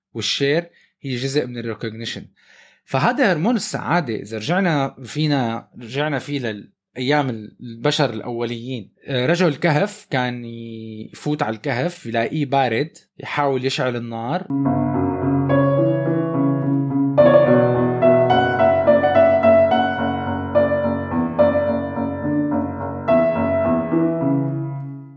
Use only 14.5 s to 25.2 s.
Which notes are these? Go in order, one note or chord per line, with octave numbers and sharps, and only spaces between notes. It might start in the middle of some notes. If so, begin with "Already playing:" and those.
Already playing: C#3
G1
F#2
C#3
C#3 C#5
E3
E3
C#3
C#3
C#3
E2 D5
C#5
D5
B2
E2
B2 E5
F#1 F#5
F#1 E5
F#1 D5
F#5
F#1 E5
F#1 E5
F#1 F#5
F#1
F#1
F#1 D5
F#1
E2
F#1 D5
F#1
F#1
D3
F#1
F#1
E2 E5
F#1
E2
E3
C#3